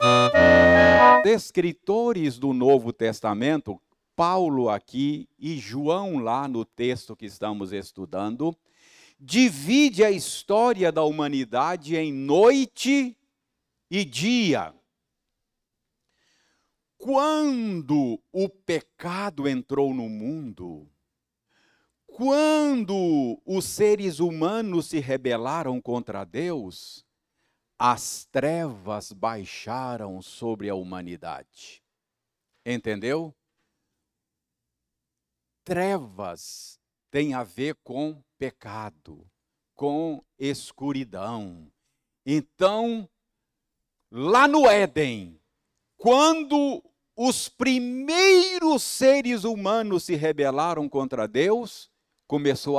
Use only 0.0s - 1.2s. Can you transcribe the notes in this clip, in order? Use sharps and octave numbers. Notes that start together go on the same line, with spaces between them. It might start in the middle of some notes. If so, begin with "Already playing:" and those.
B2 D5 D#6
F2 D4 D#5
D4 G#5
B3